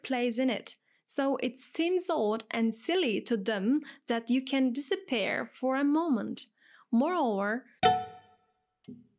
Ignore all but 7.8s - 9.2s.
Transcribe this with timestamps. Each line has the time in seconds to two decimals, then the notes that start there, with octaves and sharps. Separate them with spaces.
7.83 A4 F#5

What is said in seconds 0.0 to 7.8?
place in it. So it seems odd and silly to them that you can disappear for a moment. Moreover,